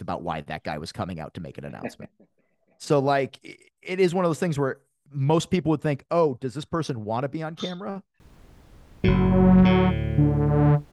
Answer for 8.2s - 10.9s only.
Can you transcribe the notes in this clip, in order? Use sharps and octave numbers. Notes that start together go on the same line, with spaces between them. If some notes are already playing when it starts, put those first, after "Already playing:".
F#1 A2 F#3
D2 A2
D3